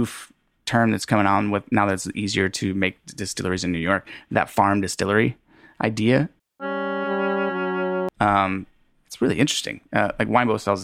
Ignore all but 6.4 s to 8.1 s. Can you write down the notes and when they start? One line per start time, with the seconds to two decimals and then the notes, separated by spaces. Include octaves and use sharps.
6.62 G3 C#4
7.06 G3
7.51 F#3